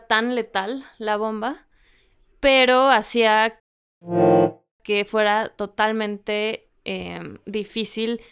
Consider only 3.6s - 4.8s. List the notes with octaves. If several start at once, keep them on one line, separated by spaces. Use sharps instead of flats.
A2 D#3 F3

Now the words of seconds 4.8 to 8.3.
que fuera totalmente em, difícil